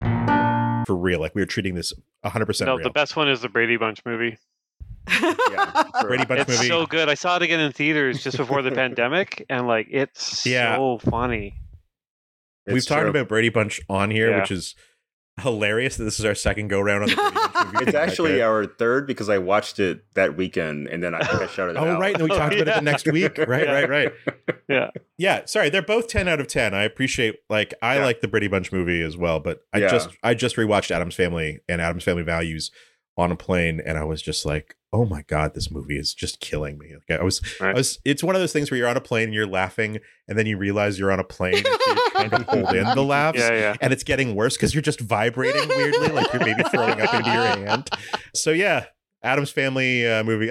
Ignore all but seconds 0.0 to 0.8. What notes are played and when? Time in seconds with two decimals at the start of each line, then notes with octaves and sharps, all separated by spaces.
0.02 A1 A#2
0.28 A#2 D4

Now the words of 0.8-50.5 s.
for real, like we're treating this 100 percent No, real. the best one is the Brady Bunch movie. Yeah, Brady Bunch it's movie. so good. I saw it again in theaters just before the pandemic, and like it's Yeah. so funny. We've It's talked about Brady Bunch on here, Yeah. which is hilarious that this is our second go round on the movie. It's actually Okay. our third because I watched it that weekend and then I think I shouted it Oh out. right, and we Oh, talked about it the next week. Right, Yeah. right, right. Yeah. Yeah, sorry, they're both 10 out of 10. I appreciate like I Yeah. like the Brady Bunch movie as well, but I Yeah. just I just rewatched Addams Family and Addams Family Values on a plane and I was just like, "Oh my god, this movie is just killing me." Like I was I was it's one of those things where you're on a plane and you're laughing and then you realize you're on a plane and so you're trying to hold in the laughs. Yeah, yeah. And it's getting worse because you're just vibrating weirdly, like you're maybe throwing up into your hand. So yeah, Addams Family uh, movie,